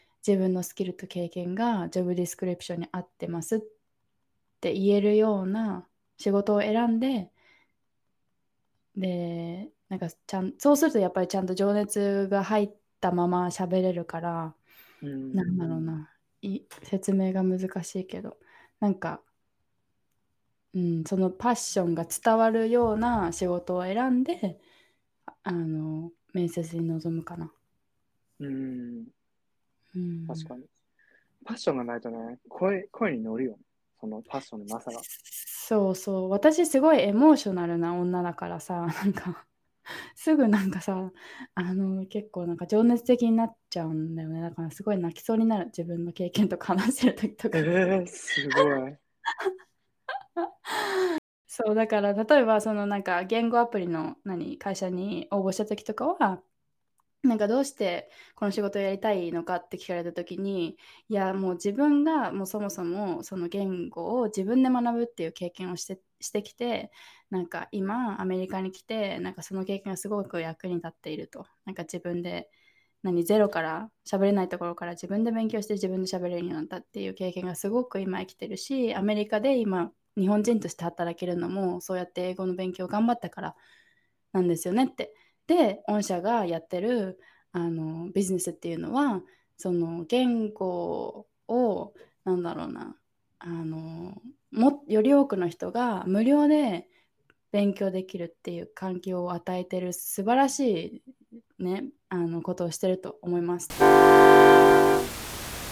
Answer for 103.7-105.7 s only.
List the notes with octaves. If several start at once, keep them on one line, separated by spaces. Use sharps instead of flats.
D3 B3 F4 G4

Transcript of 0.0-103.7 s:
自分のスキルと経験がジョブディスクリプションに合ってますって言えるような仕事を選んで、で、なんかちゃん、そうするとやっぱりちゃんと情熱が入ったまま喋れるから、うん。なんだろうな、い説明が難しいけど、なんか、うん、そのパッションが伝わるような仕事を選んで、ああの、面接に臨むかな。うん、うん、確かに。パッションがないとね、声、声に乗るよ。そのパッションのなさが。そうそう。私すごいエモーショナルな女だからさ、なんか、すぐなんかさ、あの、結構なんか情熱的になっちゃうんだよね。だからすごい泣きそうになる。自分の経験とか話してる時とか。えー、すごい。そう、だから例えばそのなんか言語アプリの何会社に応募した時とかは、なんかどうしてこの仕事をやりたいのかって聞かれた時にいやもう自分がもうそもそもその言語を自分で学ぶっていう経験をしてしてきてなんか今アメリカに来てなんかその経験がすごく役に立っていると。なんか自分で何ゼロから喋れないところから自分で勉強して自分で喋れるようになったっていう経験がすごく今生きてるしアメリカで今日本人として働けるのもそうやって英語の勉強頑張ったからなんですよねってで御社がやってるあのビジネスっていうのはその言語をなんだろうなあのもより多くの人が無料で勉強できるっていう環境を与えてる素晴らしい、ね、あのことをしてると思います。